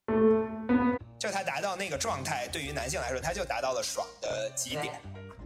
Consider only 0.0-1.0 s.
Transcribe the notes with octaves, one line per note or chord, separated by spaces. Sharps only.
A3
B3